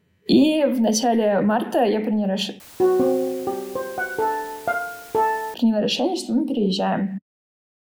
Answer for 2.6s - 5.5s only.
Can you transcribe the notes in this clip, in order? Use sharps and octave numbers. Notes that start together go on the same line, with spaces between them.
F#4
C4
G4
C5
F#5
A4
F5
A4